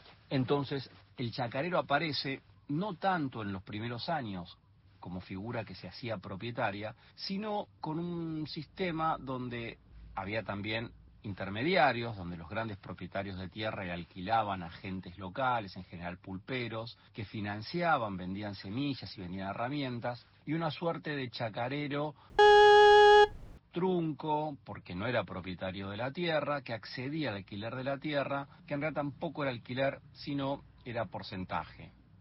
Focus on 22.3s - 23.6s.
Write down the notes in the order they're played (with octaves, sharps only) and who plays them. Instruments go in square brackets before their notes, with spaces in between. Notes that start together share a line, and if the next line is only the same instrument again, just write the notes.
[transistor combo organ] G#4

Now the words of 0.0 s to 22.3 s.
Entonces, el chacarero aparece no tanto en los primeros años como figura que se hacía propietaria, sino con un sistema donde había también intermediarios, donde los grandes propietarios de tierra alquilaban a agentes locales, en general pulperos, que financiaban, vendían semillas y vendían herramientas, y una suerte de chacarero